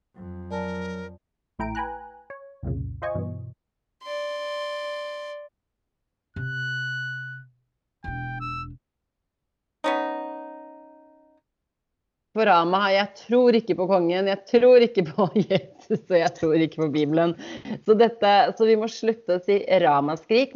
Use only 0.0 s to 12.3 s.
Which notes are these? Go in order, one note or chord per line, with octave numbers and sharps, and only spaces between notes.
F2 F#3
F#3 A#4 D5 G#5 A5
A#1 A3 E4 G5 A#5 D7
B4 G5 G#5 A#5 F#6
C#5
C2 F2 A#2 C#3
F4 C5 D#5 G#5 C#6
G2 B2 E3
D5 C6
C3 F#6
E1 D4 G5
E6
B3 C#4 D#4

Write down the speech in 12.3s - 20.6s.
på Rama. Jeg tror ikke på kongen. Jeg tror ikke på Jesus, og jeg tror ikke på Bibelen. Så, dette, så vi må slutte å si ramaskrik.